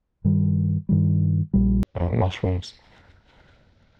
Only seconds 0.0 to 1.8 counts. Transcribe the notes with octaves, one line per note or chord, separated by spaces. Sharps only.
G2 D#3 G3
G2 D#3 G3
A#1 A#2 G3